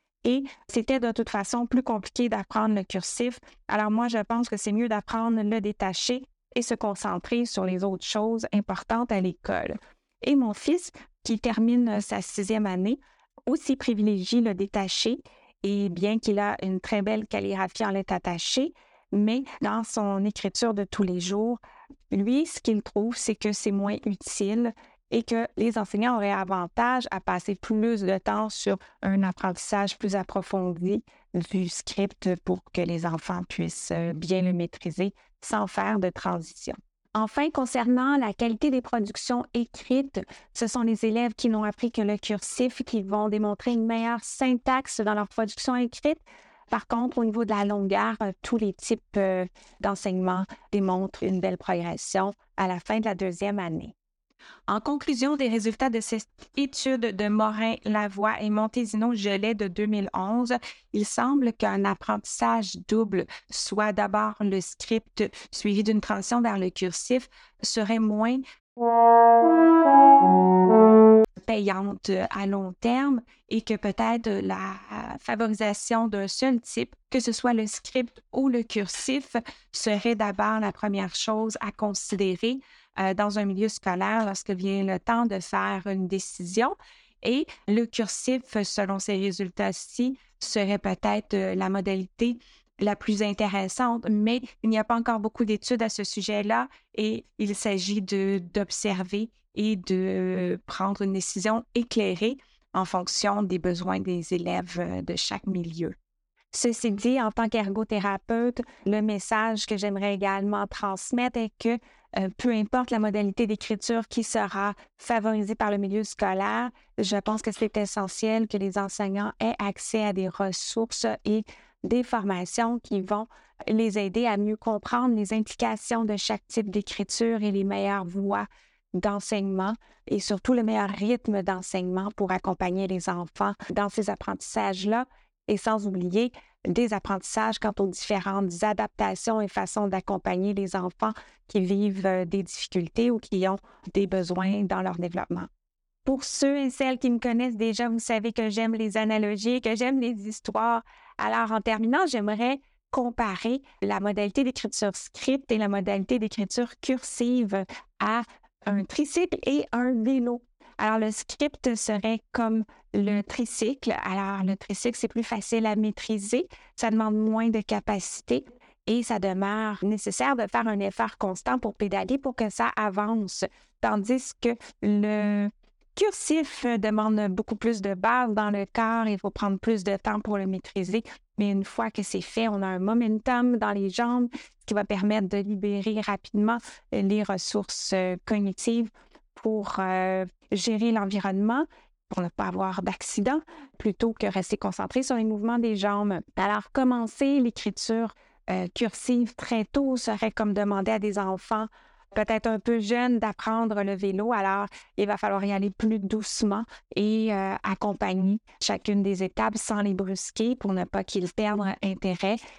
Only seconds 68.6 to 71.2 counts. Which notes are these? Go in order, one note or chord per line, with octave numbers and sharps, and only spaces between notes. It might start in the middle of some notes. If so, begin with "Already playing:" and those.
A#3
E4
C#4
F#3
A3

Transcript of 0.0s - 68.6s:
Et c'était de toute façon plus compliqué d'apprendre le cursif. Alors, moi, je pense que c'est mieux d'apprendre le détaché et se concentrer sur les autres choses importantes à l'école. Et mon fils, qui termine sa sixième année, aussi privilégie le détaché. Et bien qu'il a une très belle calligraphie en lettres attachées, mais dans son écriture de tous les jours, lui, ce qu'il trouve, c'est que c'est moins utile et que les enseignants auraient avantage à passer plus de temps sur un apprentissage plus approfondi du script pour que les enfants puissent euh, bien le maîtriser sans faire de transition. Enfin, concernant la qualité des productions écrites, ce sont les élèves qui n'ont appris que le cursif qui vont démontrer une meilleure syntaxe dans leur production écrite. Par contre, au niveau de la longueur, euh, tous les types euh, d'enseignement démontrent une belle progression à la fin de la deuxième année. En conclusion des résultats de cette étude de Morin, Lavoie et Montésino-Gelais de 2011, il semble qu'un apprentissage double, soit d'abord le script suivi d'une transition vers le cursif, serait moins